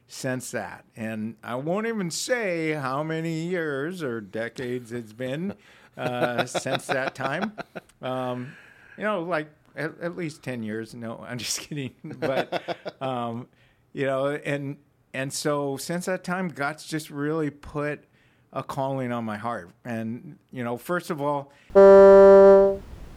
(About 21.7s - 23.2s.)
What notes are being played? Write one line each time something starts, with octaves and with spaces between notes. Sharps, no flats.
G3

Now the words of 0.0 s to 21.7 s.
since that. And I won't even say how many years or decades it's been uh, since that time. Um, you know, like at, at, least 10 years. No, I'm just kidding. But um, you know, and and so since that time, God's just really put a calling on my heart. And you know, first of all,